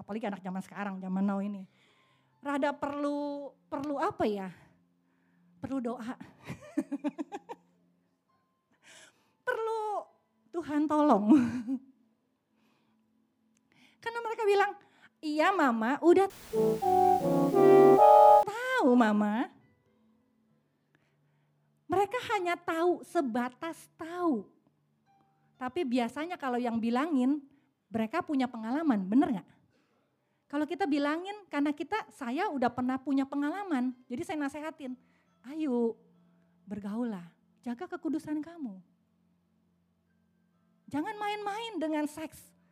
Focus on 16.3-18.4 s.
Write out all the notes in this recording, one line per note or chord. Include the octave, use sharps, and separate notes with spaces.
E3 G3 A3 A4
G2 F#4 F#5 G5
D#3 F3 B3 C#4
D3 B3 C4 D#4 F4 G4
A4 D5 D#5 F#5 G#5